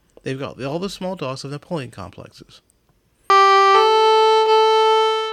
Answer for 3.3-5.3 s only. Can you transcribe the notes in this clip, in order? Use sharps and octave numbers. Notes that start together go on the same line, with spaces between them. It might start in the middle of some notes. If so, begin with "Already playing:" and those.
Already playing: G4
A4
A4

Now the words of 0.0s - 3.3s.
They've got all the small dogs of Napoleon complexes.